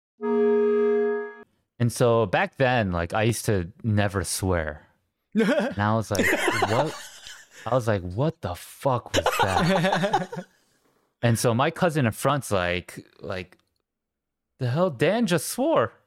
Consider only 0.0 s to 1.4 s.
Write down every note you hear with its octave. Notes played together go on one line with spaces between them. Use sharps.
A#3 G#4